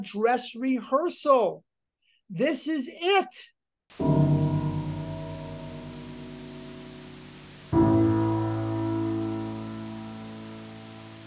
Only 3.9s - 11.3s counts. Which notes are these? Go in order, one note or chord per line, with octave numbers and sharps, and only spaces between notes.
G1 F#2 D#3
A1 A2 E3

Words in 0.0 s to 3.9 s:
dress rehearsal. This is it.